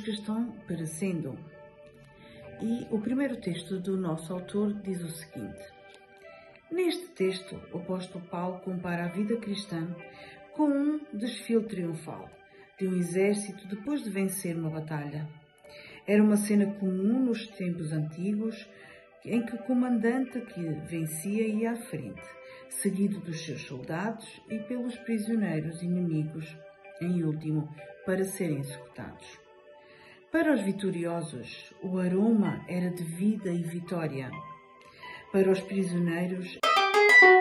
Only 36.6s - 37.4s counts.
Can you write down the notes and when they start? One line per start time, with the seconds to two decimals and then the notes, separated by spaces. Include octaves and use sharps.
36.63 D#5 E5
36.76 G4
36.94 G#4
37.09 B5
37.22 F#4